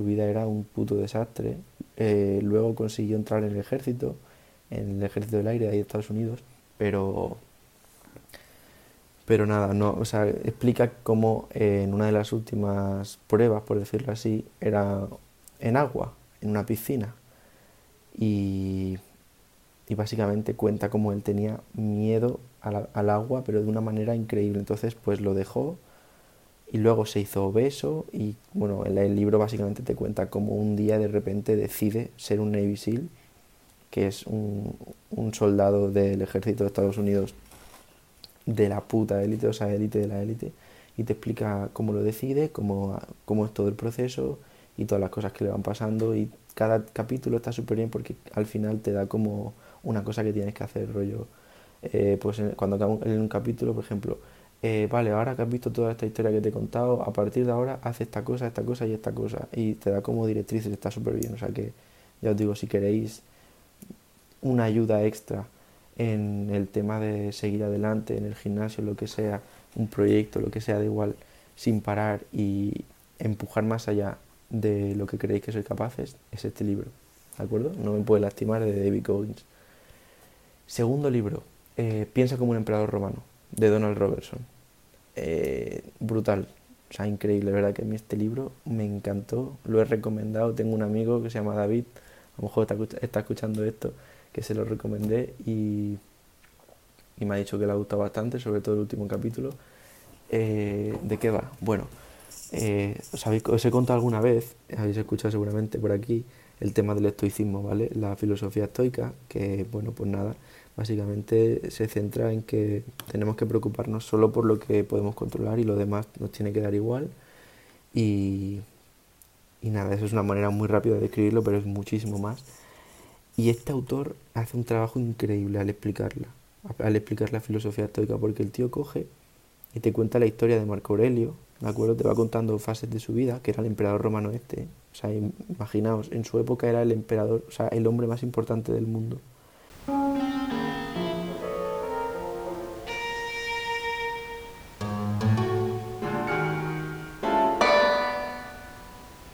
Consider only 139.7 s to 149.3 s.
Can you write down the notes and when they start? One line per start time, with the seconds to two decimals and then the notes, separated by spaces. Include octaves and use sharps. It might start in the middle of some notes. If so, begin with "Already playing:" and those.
139.88 C#4
140.16 C4 G5
140.51 A#3 G#4 B5
140.96 F3 E4
141.27 F2 A2 C#3
141.41 A4 B4 C#5 D#5
141.83 C4 A#4
142.13 F3
142.46 A2 F3
142.87 A#4
144.81 G#2
145.21 A2
145.37 F#4
146.02 A#2 D3 G#3
146.27 D#3 F#4 G#4 F6 C#7
147.23 G#3 C#4 E4 F4 G4 A4
147.61 B3 D5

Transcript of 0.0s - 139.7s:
vida era un puto desastre. Eh, luego consiguió entrar en el ejército, en el ejército del aire de Estados Unidos, pero pero nada, no, o sea, explica cómo en una de las últimas pruebas, por decirlo así, era en agua, en una piscina. Y, y básicamente cuenta cómo él tenía miedo al, agua, pero de una manera increíble. Entonces, pues lo dejó y luego se hizo obeso y bueno, el, libro básicamente te cuenta cómo un día de repente decide ser un Navy SEAL, que es un, un soldado del ejército de Estados Unidos de la puta élite, o sea, élite de la élite, y te explica cómo lo decide, cómo, cómo es todo el proceso y todas las cosas que le van pasando y cada capítulo está súper bien porque al final te da como una cosa que tienes que hacer, rollo. Eh, pues cuando acabo en un capítulo, por ejemplo, eh, vale, ahora que has visto toda esta historia que te he contado, a partir de ahora haz esta cosa, esta cosa y esta cosa. Y te da como directrices, está súper bien. O sea que ya os digo, si queréis una ayuda extra en el tema de seguir adelante, en el gimnasio, lo que sea, un proyecto, lo que sea, da igual, sin parar y empujar más allá de lo que creéis que sois capaces es este libro, ¿de acuerdo? No me puede lastimar de David Goggins. Segundo libro, eh, Piensa como un emperador romano, de Donald Robertson. Eh, brutal, o sea, increíble, ¿verdad? Que a mí este libro me encantó, lo he recomendado, tengo un amigo que se llama David, a lo mejor está, escuchando esto, que se lo recomendé y, y, me ha dicho que le ha gustado bastante, sobre todo el último capítulo. Eh, ¿De qué va? Bueno, eh, os, he contado alguna vez, habéis escuchado seguramente por aquí, el tema del estoicismo, ¿vale? La filosofía estoica, que, bueno, pues nada, básicamente se centra en que tenemos que preocuparnos solo por lo que podemos controlar y lo demás nos tiene que dar igual. Y, y nada, eso es una manera muy rápida de describirlo, pero es muchísimo más. Y este autor hace un trabajo increíble al explicarla, al explicar la filosofía estoica, porque el tío coge y te cuenta la historia de Marco Aurelio, ¿de acuerdo? Te va contando fases de su vida, que era el emperador romano este. O sea, imaginaos, en su época era el emperador, o sea, el hombre más importante del mundo.